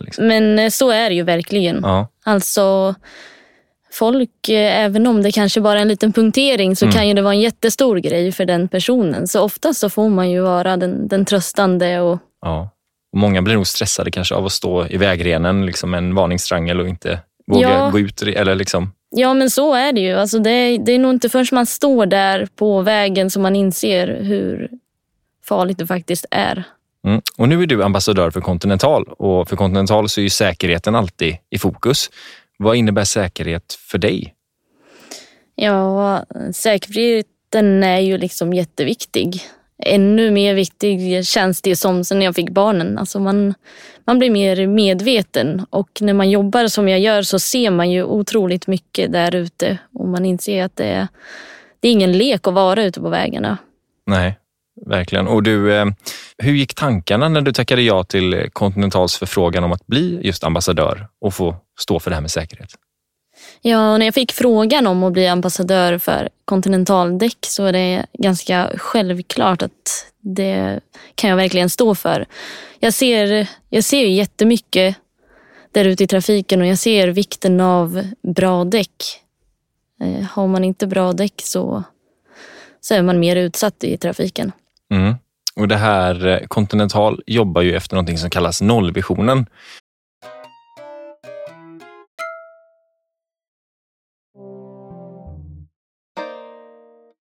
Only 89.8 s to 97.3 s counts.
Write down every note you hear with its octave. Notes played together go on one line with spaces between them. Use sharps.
C4 D#4 B4 F#5
A#5
D4 E4
D#4 G#4 D5
E3 E4
F4 G#4
E5 E6 F6 C7
C3 G3
F3
E2 D3 D#3
A#3 D#4 C5 D5